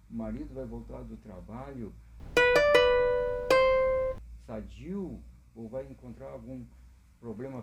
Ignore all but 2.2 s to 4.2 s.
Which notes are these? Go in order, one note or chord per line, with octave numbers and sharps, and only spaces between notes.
B4
D5
B4
C5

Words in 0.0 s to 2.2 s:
marido vai voltar do trabalho